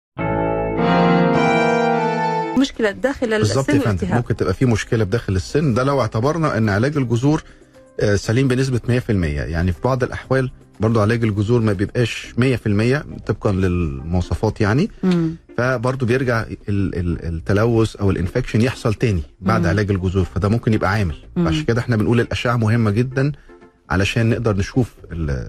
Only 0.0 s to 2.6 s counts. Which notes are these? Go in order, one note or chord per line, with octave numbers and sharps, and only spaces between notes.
A1 E3 C#4 A4
D#3 F3 A#3 C4 G#4
E3 B4 G5
A4